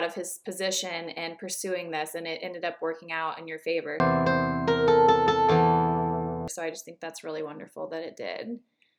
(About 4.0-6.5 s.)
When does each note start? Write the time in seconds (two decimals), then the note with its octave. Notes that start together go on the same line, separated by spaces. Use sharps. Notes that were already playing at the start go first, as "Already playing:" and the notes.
Already playing: E2 C3 E3 C5 D5
4.26 C5
4.67 A#4
4.88 A4
5.08 A4
5.28 A4
5.48 E2 E3 A4